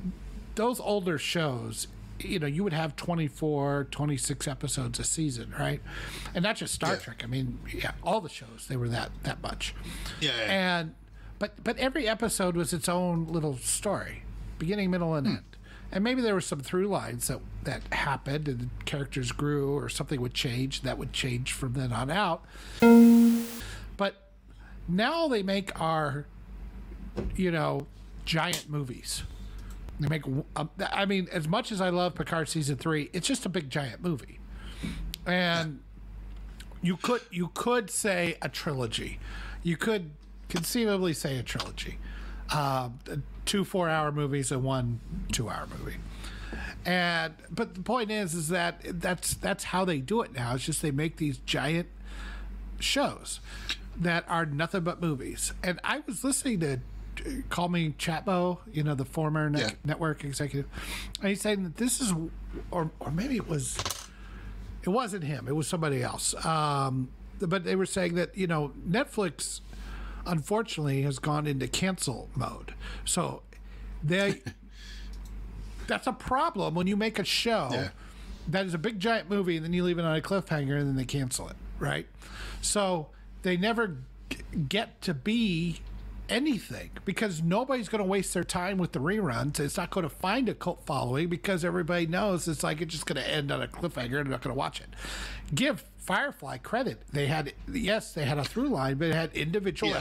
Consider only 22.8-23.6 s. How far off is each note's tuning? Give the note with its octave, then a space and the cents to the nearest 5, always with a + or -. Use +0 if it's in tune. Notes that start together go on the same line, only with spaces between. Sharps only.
A#3 +0